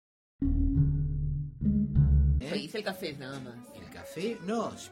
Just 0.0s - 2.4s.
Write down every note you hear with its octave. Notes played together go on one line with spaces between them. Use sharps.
D#1 C#4
D#1 B2 D3
D2 G#3
C#2 B2 D3